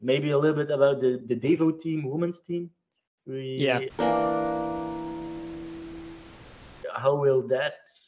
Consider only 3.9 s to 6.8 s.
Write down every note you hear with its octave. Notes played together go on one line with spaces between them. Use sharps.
E3 A#3 D4 A#4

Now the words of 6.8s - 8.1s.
How will that